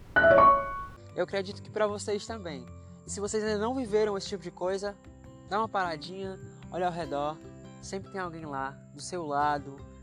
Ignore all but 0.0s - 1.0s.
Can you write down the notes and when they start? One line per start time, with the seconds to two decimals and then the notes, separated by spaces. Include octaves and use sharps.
0.16 F#6
0.23 E5
0.31 C#5
0.38 C#6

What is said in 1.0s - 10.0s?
Eu acredito que para vocês também. E se vocês ainda não viveram esse tipo de coisa, dá uma paradinha, olha ao redor. Sempre tem alguém lá, do seu lado.